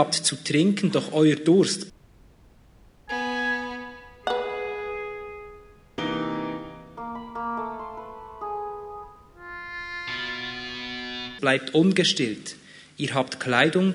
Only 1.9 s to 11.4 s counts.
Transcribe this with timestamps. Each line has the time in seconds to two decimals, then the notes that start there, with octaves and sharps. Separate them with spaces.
3.10 B3 G#5
4.27 G#4 B4 F#5
5.98 C3 E3 A#3 D#4 A#4 G7
6.97 A#3
7.15 B5
7.35 A#3
7.57 A3
7.79 C6
7.97 B4
8.41 G#4
9.34 F4
10.08 B2 B3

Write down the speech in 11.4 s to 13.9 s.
bleibt ungestillt. Ihr habt Kleidung,